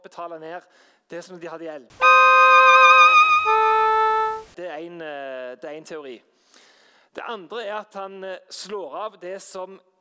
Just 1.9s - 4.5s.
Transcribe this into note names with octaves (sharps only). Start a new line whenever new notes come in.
C5 D#6
A4